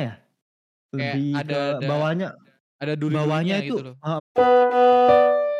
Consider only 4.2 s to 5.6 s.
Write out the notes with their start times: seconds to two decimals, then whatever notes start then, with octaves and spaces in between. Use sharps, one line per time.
4.37 B3 B4
4.73 B3
5.09 D5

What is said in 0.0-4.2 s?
ya? Kayak Lebih ada- ke ada bawahnya, ada duri bawahnya itu, gitu loh eh,